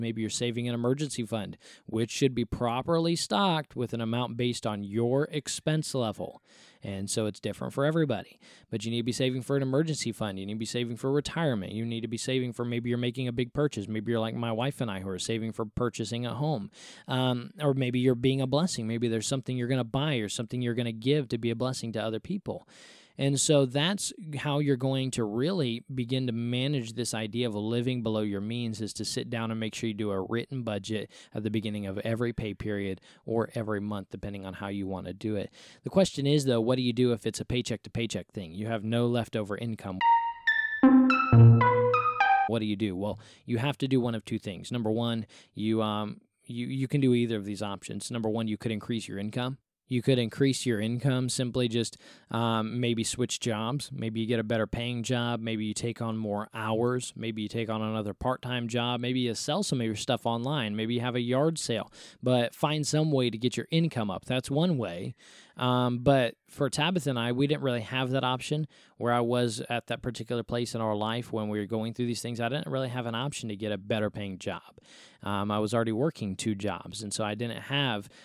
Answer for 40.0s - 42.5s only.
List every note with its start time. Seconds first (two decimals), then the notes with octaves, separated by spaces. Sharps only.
40.01 A#5
40.47 A6
40.83 C4
41.10 E6
41.33 A#2
41.61 B4
41.94 D#6
42.20 G5